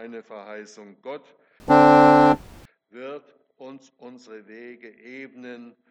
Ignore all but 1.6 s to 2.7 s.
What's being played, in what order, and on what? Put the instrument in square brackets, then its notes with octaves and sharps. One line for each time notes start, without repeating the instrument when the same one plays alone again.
[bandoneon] D3 C4 D4